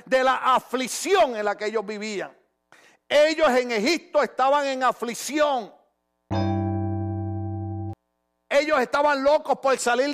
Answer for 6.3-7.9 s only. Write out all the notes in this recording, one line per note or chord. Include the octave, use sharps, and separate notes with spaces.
G2 E4 C#5 G5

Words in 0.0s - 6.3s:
de la aflicción en la que ellos vivían. Ellos en Egipto estaban en aflicción.